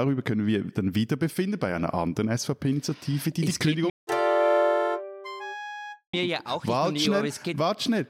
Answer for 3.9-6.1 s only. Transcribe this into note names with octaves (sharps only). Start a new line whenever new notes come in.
F4 G4 A4 D5
C6
G#5